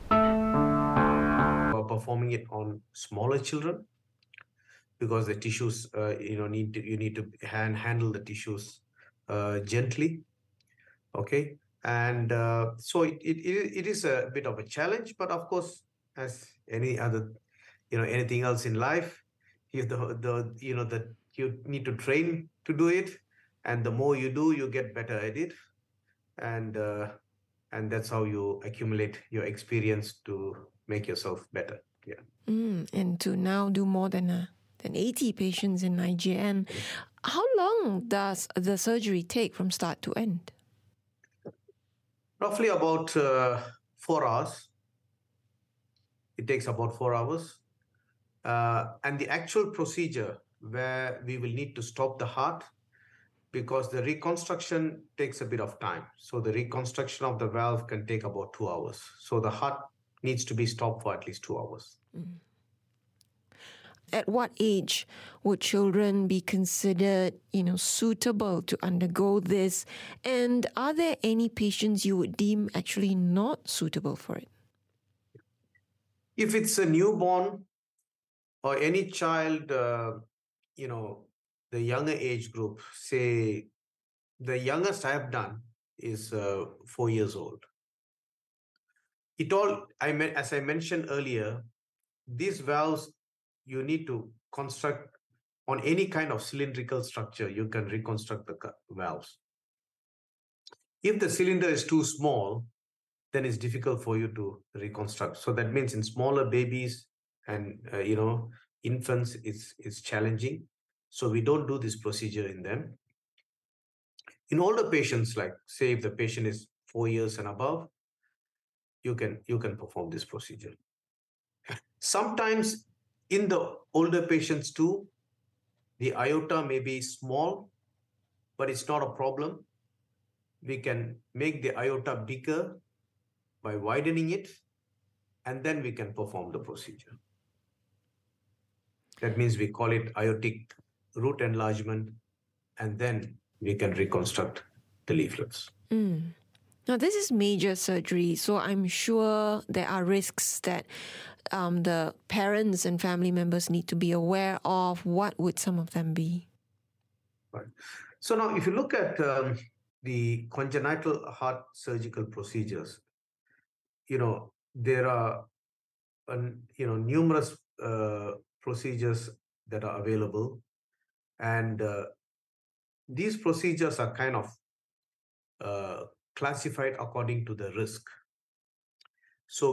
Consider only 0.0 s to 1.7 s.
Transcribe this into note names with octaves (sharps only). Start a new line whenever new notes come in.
A3 E6
D3
D2
D2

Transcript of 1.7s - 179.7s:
are performing it on smaller children because the tissues uh, you know need to you need to hand, handle the tissues uh, gently okay? And uh, so it, it it is a bit of a challenge but of course as any other you know anything else in life you the the you know that you need to train to do it and the more you do you get better at it. And uh, and that's how you accumulate your experience to make yourself better yeah mm, and to now do more than a than 80 patients in IJN. How long does the surgery take from start to end? Roughly about uh, four hours. It takes about four hours. Uh, and the actual procedure where we will need to stop the heart because the reconstruction takes a bit of time. So the reconstruction of the valve can take about two hours. So the heart needs to be stopped for at least two hours. Mm at what age would children be considered, you know, suitable to undergo this? And are there any patients you would deem actually not suitable for it? If it's a newborn or any child, uh, you know, the younger age group, say the youngest I have done is uh, four years old. It all, I mean, as I mentioned earlier, these valves you need to construct on any kind of cylindrical structure, you can reconstruct the valves. If the cylinder is too small, then it's difficult for you to reconstruct. So that means in smaller babies and uh, you know infants, it's it's challenging. So we don't do this procedure in them. In older patients, like say if the patient is four years and above, you can you can perform this procedure. Sometimes in the older patients too, the aorta may be small, but it's not a problem. We can make the aorta bigger by widening it, and then we can perform the procedure. That means we call it aortic root enlargement, and then we can reconstruct the leaflets. Mm. Now, this is major surgery, so I'm sure there are risks that um, the parents and family members need to be aware of. What would some of them be? Right. So now, if you look at um, the congenital heart surgical procedures, you know there are, you know, numerous uh, procedures that are available, and uh, these procedures are kind of uh, classified according to the risk. So